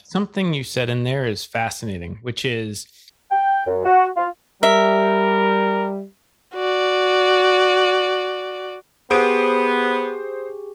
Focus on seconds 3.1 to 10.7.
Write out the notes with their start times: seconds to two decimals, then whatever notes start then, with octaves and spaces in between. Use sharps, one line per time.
3.30 G5
3.66 F#2
3.85 F#4
4.16 F4
4.63 G3 A#4 E5
6.55 F#4 D5
9.11 B3 G4 G#4 C5 D#6 D7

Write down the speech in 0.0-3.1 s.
Something you said in there is fascinating, which is